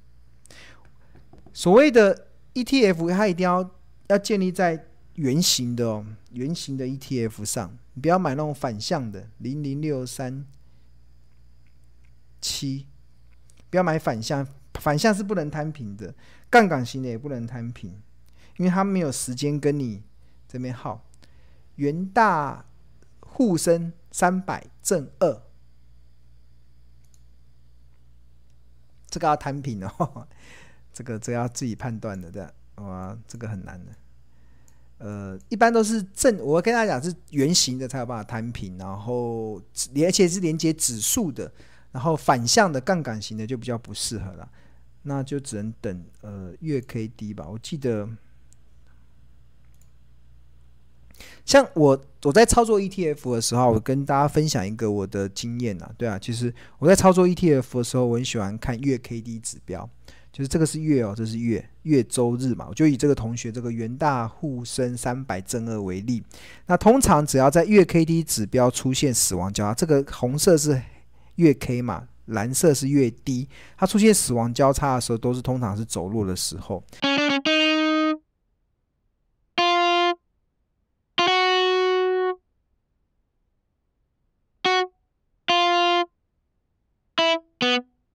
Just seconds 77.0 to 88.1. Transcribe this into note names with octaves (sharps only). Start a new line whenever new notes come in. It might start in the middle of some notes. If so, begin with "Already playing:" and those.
C#4
D4
C#4
D#4
F4
F4
F#4
F#4
F4
E4
B3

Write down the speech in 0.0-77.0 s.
所谓的 ETF，它一定要 要建立在。圆形的哦，圆形的 ETF 上，你不要买那种反向的零零六三 七，不要买反向，反向是不能摊平的，杠杆型的也不能摊平，因为它没有时间跟你这边耗。元大沪深三百正二，这个要摊平哦，这个这要自己判断的，对？哇，这个很难的。呃，一般都是正，我跟大家讲是圆形的才有办法摊平，然后连而且是连接指数的，然后反向的杠杆型的就比较不适合了，那就只能等呃月 K D 吧。我记得，像我我在操作 ETF 的时候，我跟大家分享一个我的经验啊，对啊，其实我在操作 ETF 的时候，我很喜欢看月 K D 指标。就是这个是月哦，这是月月周日嘛，我就以这个同学这个元大沪深三百正二为例。那通常只要在月 K D 指标出现死亡交叉，这个红色是 月 K 嘛，蓝色是月低它出现死亡交叉的时候，都是通常是走弱的时候。